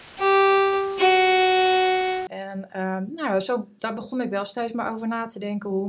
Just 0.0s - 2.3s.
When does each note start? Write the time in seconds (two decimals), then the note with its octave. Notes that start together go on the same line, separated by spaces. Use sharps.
0.19 G4
0.98 F#4